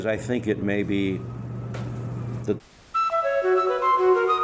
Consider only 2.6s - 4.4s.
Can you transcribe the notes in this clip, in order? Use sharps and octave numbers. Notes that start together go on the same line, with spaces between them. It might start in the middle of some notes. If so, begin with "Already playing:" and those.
E6
E5
C#5
F#4
E6
B4
C6
F#4
A#4
D#6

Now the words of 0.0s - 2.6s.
I think it may be that